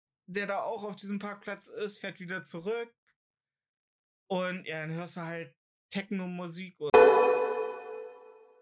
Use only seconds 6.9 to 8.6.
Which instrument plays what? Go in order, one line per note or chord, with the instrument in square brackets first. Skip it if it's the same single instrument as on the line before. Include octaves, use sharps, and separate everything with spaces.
[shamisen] A4 B4